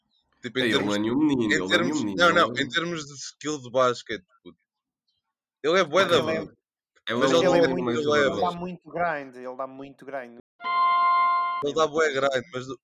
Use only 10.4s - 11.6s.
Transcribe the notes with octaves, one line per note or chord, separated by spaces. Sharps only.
F5 C6